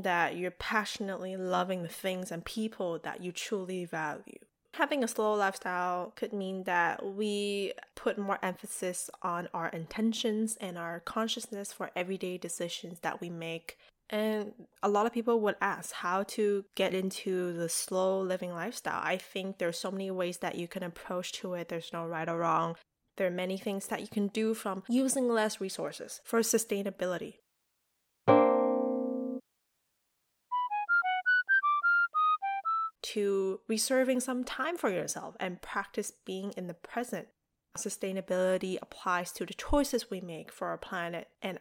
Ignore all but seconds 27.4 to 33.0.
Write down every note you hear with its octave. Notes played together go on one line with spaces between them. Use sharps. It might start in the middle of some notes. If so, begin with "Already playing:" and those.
A#3 C4 D4
B5
G#5
F6
F#5
F#6
G6
D6
F6
D#6
G5
E6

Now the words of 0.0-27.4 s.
that you're passionately loving the things and people that you truly value. Having a slow lifestyle could mean that we put more emphasis on our intentions and our consciousness for everyday decisions that we make. And a lot of people would ask how to get into the slow living lifestyle. I think there's so many ways that you can approach to it. There's no right or wrong. There are many things that you can do from using less resources for sustainability